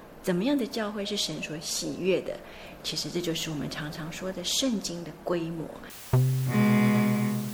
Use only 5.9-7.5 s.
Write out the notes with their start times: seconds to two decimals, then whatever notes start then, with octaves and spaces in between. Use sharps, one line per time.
6.13 C3
6.47 B2 G#3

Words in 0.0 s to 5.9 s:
怎么样的教会是神所喜悦的？其实这就是我们常常说的圣经的规模。